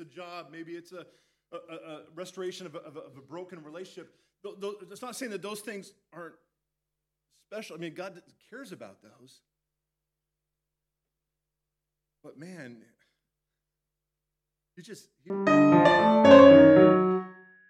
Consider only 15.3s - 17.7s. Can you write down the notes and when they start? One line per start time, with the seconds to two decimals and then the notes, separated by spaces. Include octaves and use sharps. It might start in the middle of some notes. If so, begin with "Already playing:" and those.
Already playing: G3
15.47 D3 D#5
15.72 F3
15.85 D5
15.99 A3
16.24 F#2 C#5
16.31 C5
16.39 C#5
16.50 D#3
16.76 F#3